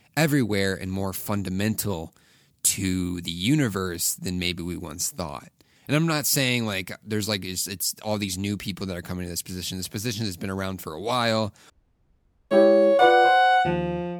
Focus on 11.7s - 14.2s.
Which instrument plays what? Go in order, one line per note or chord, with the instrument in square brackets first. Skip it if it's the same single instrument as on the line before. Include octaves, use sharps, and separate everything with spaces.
[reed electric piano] G#3 E4 G4 [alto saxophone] C#5
[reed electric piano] F4 B4 D5 [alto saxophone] F#5
[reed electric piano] C5
[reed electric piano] D#2 [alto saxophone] F3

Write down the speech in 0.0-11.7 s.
everywhere and more fundamental to the universe than maybe we once thought. And I'm not saying like there's like it's, it's, all these new people that are coming to this position. This position has been around for a while,